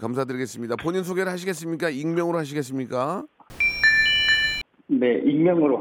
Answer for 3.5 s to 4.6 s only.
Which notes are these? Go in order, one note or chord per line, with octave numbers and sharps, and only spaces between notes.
D7
A6
F#7
A6